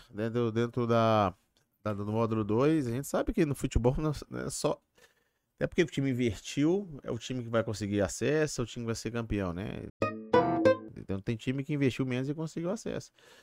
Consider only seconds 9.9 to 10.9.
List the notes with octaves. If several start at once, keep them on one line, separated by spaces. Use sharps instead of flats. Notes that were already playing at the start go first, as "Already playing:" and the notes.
D#5
E2 C3 F3 B4
C5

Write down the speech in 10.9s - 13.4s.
Então tem time que investiu menos e conseguiu acesso.